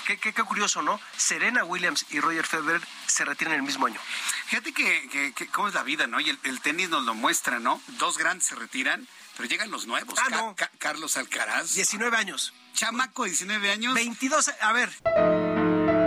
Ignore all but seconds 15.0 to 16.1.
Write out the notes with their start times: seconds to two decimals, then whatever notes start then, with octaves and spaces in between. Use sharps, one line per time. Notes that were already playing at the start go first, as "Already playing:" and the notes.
15.06 E5
15.16 G#2 F3 A3 D#5
15.56 G#2 F3 A3
15.88 E5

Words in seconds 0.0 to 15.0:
Qué, qué, curioso, ¿no? Serena Williams y Roger Federer se retiran el mismo año. Fíjate que, cómo es la vida, ¿no? Y el, tenis nos lo muestra, ¿no? Dos grandes se retiran, pero llegan los nuevos. Ah, Carlos Alcaraz. 19 años. Chamaco, 19 años. 22, a ver.